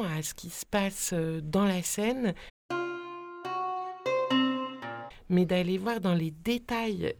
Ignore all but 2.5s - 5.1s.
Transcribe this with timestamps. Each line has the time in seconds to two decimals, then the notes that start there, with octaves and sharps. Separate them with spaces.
2.70 F4
3.45 F#4
4.06 C5
4.30 C4
4.82 A#2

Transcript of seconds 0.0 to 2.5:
à ce qui se passe euh, dans la scène,